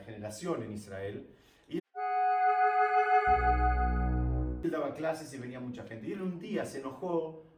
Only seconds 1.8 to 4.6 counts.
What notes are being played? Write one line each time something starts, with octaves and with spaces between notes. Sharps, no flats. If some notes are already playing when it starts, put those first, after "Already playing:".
G#4 F#5 F#6
B1